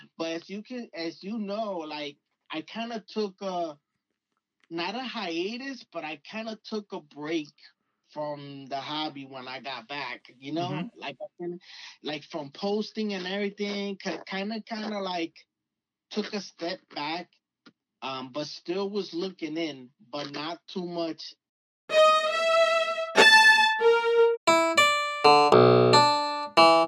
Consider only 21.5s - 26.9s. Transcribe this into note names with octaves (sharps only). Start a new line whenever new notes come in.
D#5
E5
A5
A#4
E4
D5
D3
B1
D4
E3